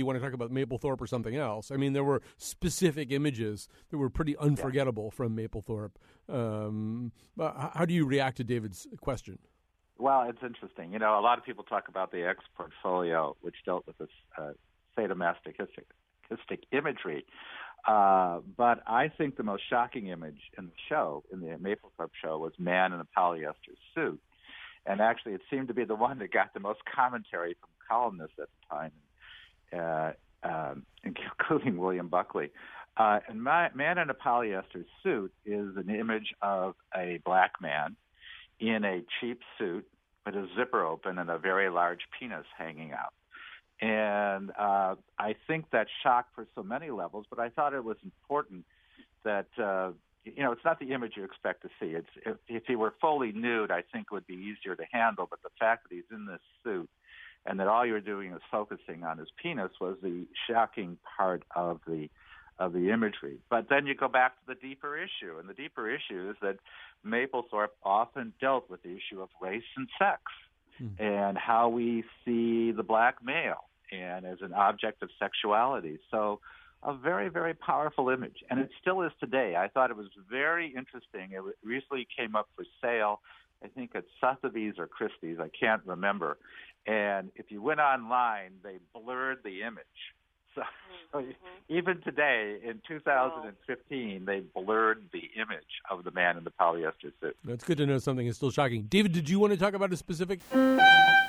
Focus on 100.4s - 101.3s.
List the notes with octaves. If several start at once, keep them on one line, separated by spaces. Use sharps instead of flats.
C4
G5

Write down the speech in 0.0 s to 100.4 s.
you want to talk about Mapplethorpe or something else. I mean, there were specific images that were pretty unforgettable yeah. from Mapplethorpe. Um, how do you react to David's question? Well, it's interesting. You know, a lot of people talk about the X portfolio, which dealt with this uh, sadomasochistic imagery. Uh, but I think the most shocking image in the show, in the Mapplethorpe show, was man in a polyester suit and actually it seemed to be the one that got the most commentary from columnists at the time, uh, um, including William Buckley. Uh, and my, Man in a Polyester Suit is an image of a black man in a cheap suit with a zipper open and a very large penis hanging out. And uh, I think that shocked for so many levels, but I thought it was important that uh, you know, it's not the image you expect to see. It's if, if he were fully nude, I think it would be easier to handle. But the fact that he's in this suit and that all you're doing is focusing on his penis was the shocking part of the of the imagery. But then you go back to the deeper issue, and the deeper issue is that Mapplethorpe often dealt with the issue of race and sex hmm. and how we see the black male and as an object of sexuality. So a very, very powerful image, and it still is today. I thought it was very interesting. It recently came up for sale, I think at Sotheby's or Christie's, I can't remember. And if you went online, they blurred the image. So, so mm-hmm. even today, in 2015, they blurred the image of the man in the polyester suit. That's good to know something is still shocking. David, did you want to talk about a specific